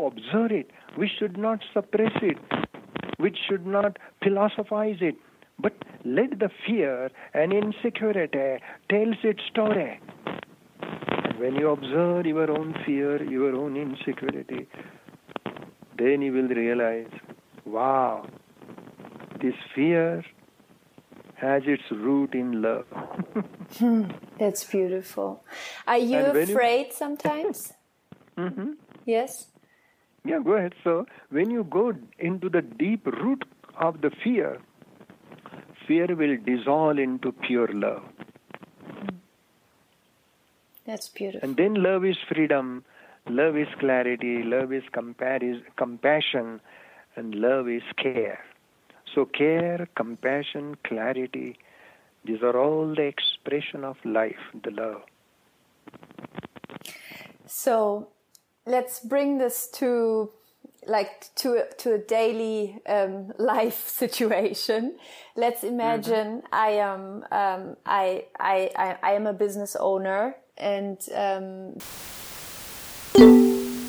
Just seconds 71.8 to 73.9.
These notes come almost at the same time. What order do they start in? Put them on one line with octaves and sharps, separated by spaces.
G4 B3 A4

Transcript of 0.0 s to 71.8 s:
observe it. We should not suppress it. We should not philosophize it. But let the fear and insecurity tells its story. When you observe your own fear, your own insecurity, then you will realize, wow, this fear has its root in love. hmm, that's beautiful. Are you afraid you... sometimes? mm-hmm. Yes. Yeah, go ahead. So, when you go into the deep root of the fear, fear will dissolve into pure love. That's beautiful. And then love is freedom, love is clarity, love is comparis- compassion, and love is care. So, care, compassion, clarity, these are all the expression of life, the love. So, let's bring this to like to a, to a daily um, life situation. Let's imagine mm-hmm. I am um, I, I I am a business owner and um,